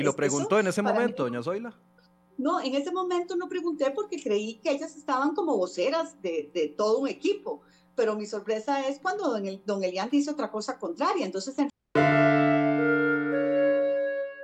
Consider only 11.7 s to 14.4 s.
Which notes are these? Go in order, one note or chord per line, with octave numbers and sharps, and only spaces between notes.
D3 E5 F5
A#4
C#5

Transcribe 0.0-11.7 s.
Y lo preguntó en ese momento, doña Zoila. No, en ese momento no pregunté porque creí que ellas estaban como voceras de, todo un equipo, pero mi sorpresa es cuando don, El, don Elian dice otra cosa contraria, entonces en